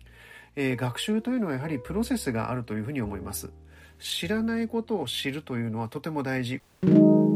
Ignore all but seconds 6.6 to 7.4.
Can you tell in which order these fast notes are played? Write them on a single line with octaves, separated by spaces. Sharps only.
F#3 D#3 G#3 D#4